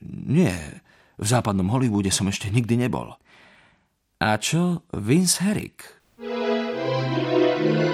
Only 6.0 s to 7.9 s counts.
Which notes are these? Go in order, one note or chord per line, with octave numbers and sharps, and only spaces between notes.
A#3 G#4 B4 E5
C3 E4 C5 G5 B5 C6
D#4 F4 F#4 B4 E5
D#3 A3 F4 C5 B5 F#6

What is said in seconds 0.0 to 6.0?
Nie, v západnom Hollywoode som ešte nikdy nebol. A čo Vince Herrick?